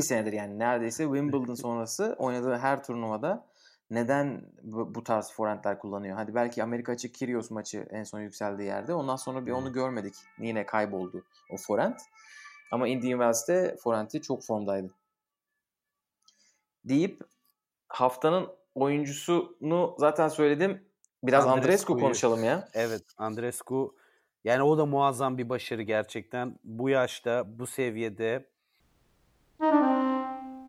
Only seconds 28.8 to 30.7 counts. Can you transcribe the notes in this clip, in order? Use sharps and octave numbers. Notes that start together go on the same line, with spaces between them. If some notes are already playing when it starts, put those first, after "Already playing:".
D#4
D4
C4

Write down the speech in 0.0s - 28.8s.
senedir yani. Neredeyse Wimbledon sonrası oynadığı her turnuvada neden bu, bu tarz forentler kullanıyor? Hadi belki Amerika açık Kyrgios maçı en son yükseldiği yerde. Ondan sonra bir onu görmedik. Yine kayboldu o forent. Ama Indian Wells'te forenti çok formdaydı. Deyip haftanın oyuncusunu zaten söyledim. Biraz Andrescu konuşalım ya. Evet Andrescu yani o da muazzam bir başarı gerçekten. Bu yaşta, bu seviyede,